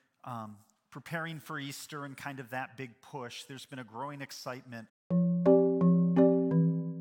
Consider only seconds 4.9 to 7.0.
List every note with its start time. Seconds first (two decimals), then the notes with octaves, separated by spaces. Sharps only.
5.11 F3
5.46 C4 G4 D5
5.81 F3
6.16 C4 G4 D5
6.51 E3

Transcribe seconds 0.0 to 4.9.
um, preparing for Easter and kind of that big push, there's been a growing excitement